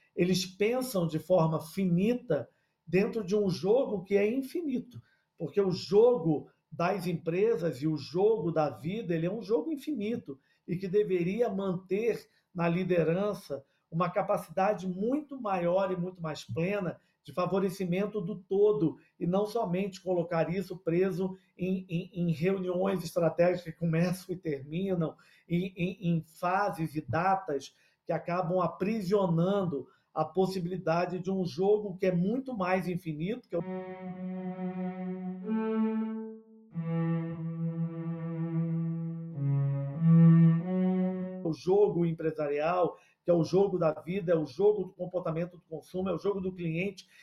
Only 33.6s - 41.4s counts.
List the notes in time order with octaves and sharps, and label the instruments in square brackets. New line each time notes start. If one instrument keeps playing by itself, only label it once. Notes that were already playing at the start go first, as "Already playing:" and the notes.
Already playing: [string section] F#3
F#3
A3
E3
E3
C#3
E3
F#3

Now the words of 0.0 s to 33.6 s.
eles pensam de forma finita dentro de um jogo que é infinito, porque o jogo das empresas e o jogo da vida ele é um jogo infinito e que deveria manter na liderança uma capacidade muito maior e muito mais plena de favorecimento do todo e não somente colocar isso preso em, em, em reuniões estratégicas que começam e terminam, em, em fases e datas que acabam aprisionando a possibilidade de um jogo que é muito mais infinito, que é